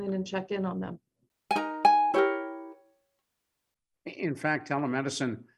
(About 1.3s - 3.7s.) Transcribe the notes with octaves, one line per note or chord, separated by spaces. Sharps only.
G#5
D#4 A#4 A#5
G#5
E4 G4 A#4 C#5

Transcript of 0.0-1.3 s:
in and check in on them.